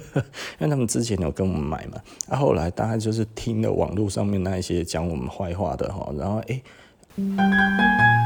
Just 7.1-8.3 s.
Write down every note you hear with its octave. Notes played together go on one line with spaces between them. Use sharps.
G3
G3 G5 G6
G#6
G3 G5 G6
A#3 G#5 G#6
A#2 G#5 G#6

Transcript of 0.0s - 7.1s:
因为他们之前有跟我们买嘛，啊，后来大概就是听了网络上面那一些讲我们坏话的哈，然后诶。